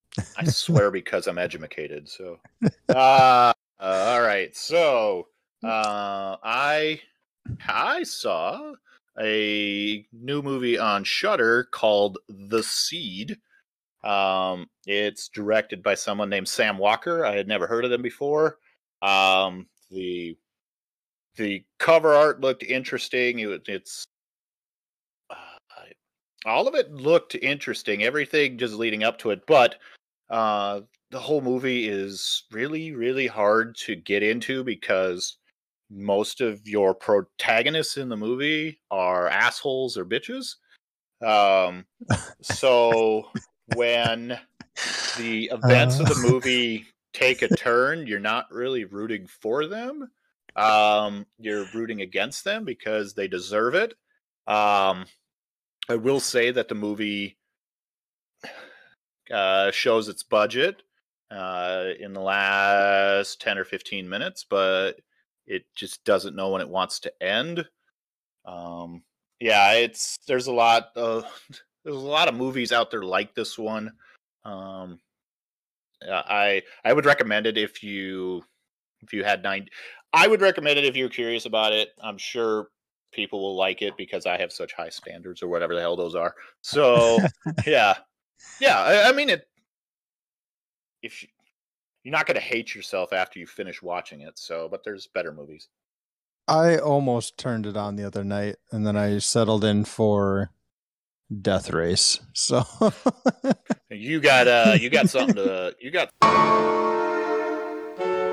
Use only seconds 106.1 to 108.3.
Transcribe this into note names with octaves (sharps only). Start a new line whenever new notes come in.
A3 D#4 F4 F#4 A4 D5 C#6
F#3 A4